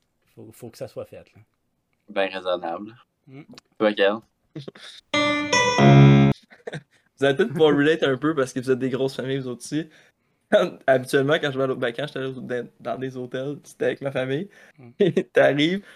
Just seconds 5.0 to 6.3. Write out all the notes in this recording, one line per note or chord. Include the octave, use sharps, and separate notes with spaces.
D4
B4
C#2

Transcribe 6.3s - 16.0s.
Vous allez peut-être pouvoir relate un peu parce que vous êtes des grosses familles, vous autres aussi. Habituellement, quand je vais à ben, quand j'étais dans, dans des hôtels, c'était avec ma famille. Mm. T'arrives,